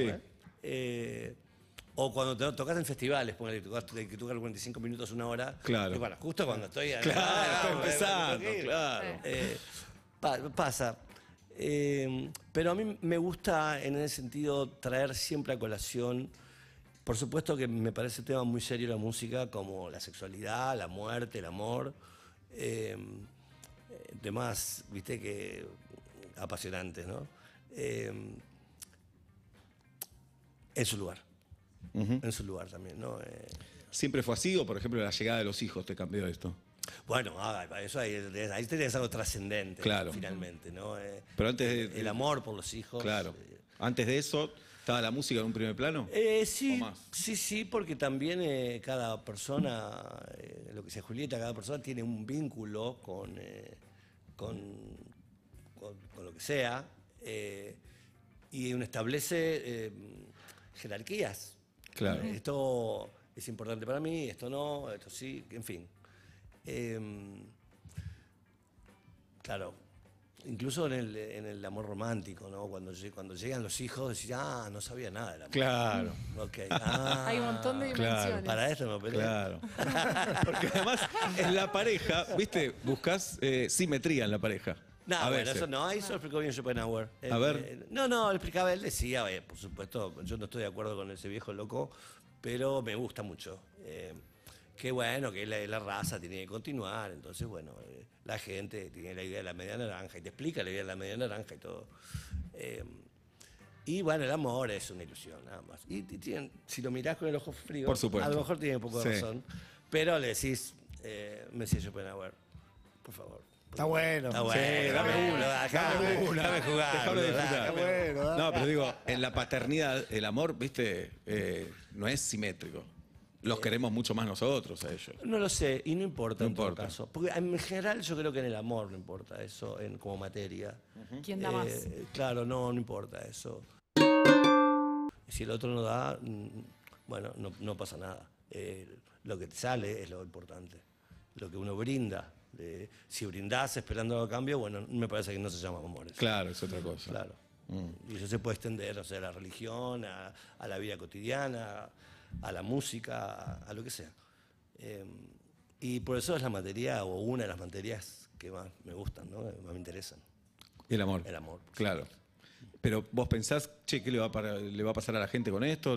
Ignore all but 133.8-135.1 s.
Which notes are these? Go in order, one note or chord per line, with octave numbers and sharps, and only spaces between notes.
D#4 C#5
D4 C5
D6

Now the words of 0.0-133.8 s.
Sí. ¿eh? Eh, o cuando te tocas en festivales, ponele que tocas 45 minutos, una hora. Claro. Y bueno, justo cuando estoy. Claro, Ah, estoy empezando, claro. Eh, pa- pasa. Eh, pero a mí me gusta en ese sentido traer siempre a colación. Por supuesto que me parece un tema muy serio la música, como la sexualidad, la muerte, el amor. Eh, eh, temas, viste, que apasionantes, ¿no? En su lugar. En su lugar también, ¿no? Eh, ¿Siempre fue así o, por ejemplo, la llegada de los hijos te cambió esto? bueno, ah, eso ahí, ahí tenés algo trascendente, Claro. finalmente, ¿no? Eh, Pero antes de- el amor por los hijos. Claro. eh, Antes de eso, ¿estaba la música en un primer plano? Eh, sí, sí, sí, porque también eh, cada persona, eh, lo que sea Julieta, cada persona tiene un vínculo con, eh, con, con- con lo que sea eh, y uno establece eh, jerarquías. Claro. Eh, Esto es importante para mí, esto no, esto sí, en fin. Eh, claro, incluso en el, en el amor romántico, ¿no? Cuando, cuando llegan los hijos, decís, ah, no sabía nada del amor. Claro. Ah, Hay un montón de claro. dimensiones. Para esto me peleé. Claro. Porque además, en la pareja, ¿viste? Buscas eh, simetría en la pareja. No, A bueno, veces. eso no, eso lo explicó bien Schopenhauer. A ver. eh, no, no, lo explicaba, él decía, eh, por supuesto, yo no estoy de acuerdo con ese viejo loco, pero me gusta mucho. Eh, que bueno, que la, la raza tiene que continuar, entonces, bueno, eh, la gente tiene la idea de la media naranja y te explica la idea de la media naranja y todo. Eh, y bueno, el amor es una ilusión, nada más. Y, y tienen- si lo mirás con el ojo frío, Por supuesto. a lo mejor tiene un poco de Sí. razón, pero le decís, eh, me decía Schopenhauer, por favor. Está bueno. Está bueno, Sí, dame dame uno, Dame una, dame jugar. Disfrutar. dame- bueno, dale. No, pero digo, en la paternidad, el amor, viste, Eh, no es simétrico. Los queremos mucho más nosotros a ellos. No lo sé, y no importa No en todo importa. caso. Porque en general yo creo que en el amor no importa eso, en, como materia. ¿Quién da más? Eh, claro, no, no importa eso.